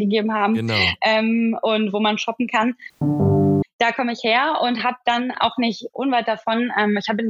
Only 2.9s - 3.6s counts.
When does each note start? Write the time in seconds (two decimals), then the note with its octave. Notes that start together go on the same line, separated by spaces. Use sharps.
3.01 D3
3.20 G2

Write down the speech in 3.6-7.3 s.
Da komme ich her und habe dann auch nicht unweit davon, ähm, ich habe in